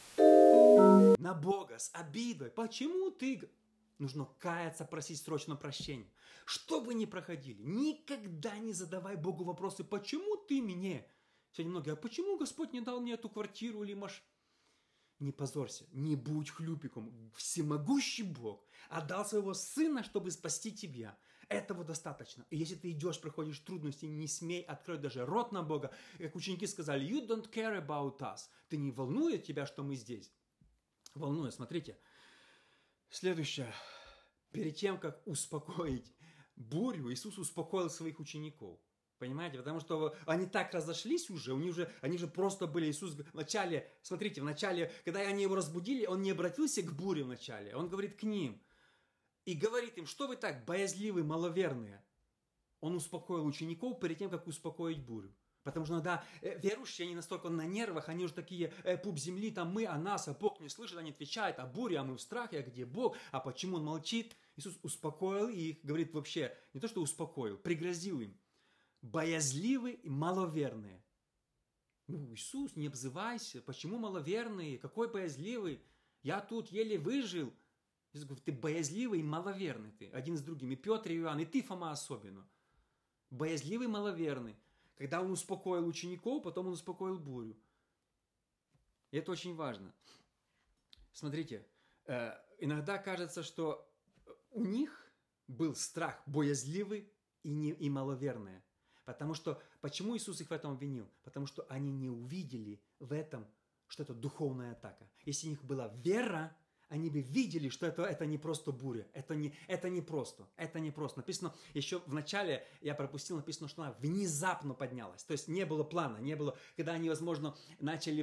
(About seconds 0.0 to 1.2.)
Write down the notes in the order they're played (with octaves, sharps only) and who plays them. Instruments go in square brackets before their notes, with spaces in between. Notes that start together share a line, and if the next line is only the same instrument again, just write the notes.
[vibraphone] D#4 G4 A4 C5 D#5 F5
B3 G#4 D#5
G3 F#4 A#5 E6
A#4